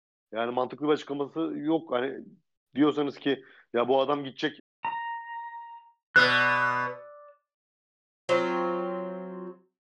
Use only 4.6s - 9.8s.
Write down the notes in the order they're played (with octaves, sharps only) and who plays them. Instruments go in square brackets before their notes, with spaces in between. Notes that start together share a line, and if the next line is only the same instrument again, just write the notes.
[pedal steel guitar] A#5
[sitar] B2 B3 [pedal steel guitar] D5 E6 F#6
[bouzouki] F#3 C4 F4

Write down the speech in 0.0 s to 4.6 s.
yani mantıklı bir açıklaması yok. Hani diyorsanız ki ya bu adam gidecek.